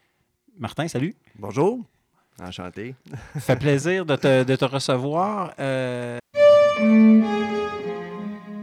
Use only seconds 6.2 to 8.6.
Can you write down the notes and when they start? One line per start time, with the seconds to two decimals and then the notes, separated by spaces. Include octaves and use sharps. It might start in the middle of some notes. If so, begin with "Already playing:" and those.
6.36 D5
6.81 A3
7.22 G#4
7.52 G#4
7.83 F3
8.19 G#3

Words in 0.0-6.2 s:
Martin, salut. Bonjour. Enchanté. Ça fait plaisir de te, recevoir.